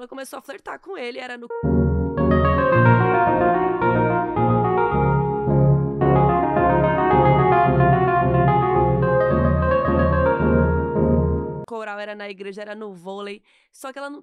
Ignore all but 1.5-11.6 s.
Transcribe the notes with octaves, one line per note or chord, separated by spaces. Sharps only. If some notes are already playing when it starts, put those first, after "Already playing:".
Already playing: A#4
D#2 C#3 F#3
D#2 C#3 F#3 C#5
D#5
C#5
C5
A#1 A#2 F3 C5
A#4
F#4
F4
A#1 A#2 F3 D#4
F4
F#4
A#1 A#2 F3 A#4
D#4
F4
A#1 A#2 F3 G#4
G#4
F#4
A#4
C#2 C#3 F3 G#3 G#4
C#2 C#3 F3 G#3
C#2 C#3 F3 G#3 F#4
G#4
F4
D#4
C#2 C#3 F3 G#3 F4
D#4
D#4
F#4
C#2 C3 F3 G#4
G#4
F#4
F4
C#2 C3 F3
F4
F#4
F4
C#2 C3 F3
F4
G#4
F#4
C#2 C3 F3 G#4
C5
D#5
D#2 C#3 F3 G#3 C#5
D#5
C5
C#5
D#2 C#3 F3 G#3 D#5
C#5
C5
A#4
D#2 C#3 F3 G#3
D#2 C#3 F3 G#3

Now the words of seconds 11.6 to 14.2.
coral, era na igreja, era no vôlei. Só que ela não